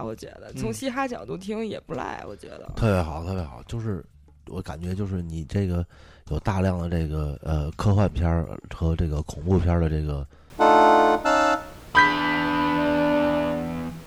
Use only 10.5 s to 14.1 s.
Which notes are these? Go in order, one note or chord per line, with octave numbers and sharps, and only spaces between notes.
A3 D4 D#4 F4 A4 F#5
C#4 D#4 F5 A5 E6 F#6
E2 D4 B5 G6 B6
D5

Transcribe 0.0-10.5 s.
我觉得，从嗯嘻哈角度听也不赖。我觉得，特别好，特别好。就是我感觉，就是你这个有大量的这个呃科幻片儿和这个恐怖片儿的这个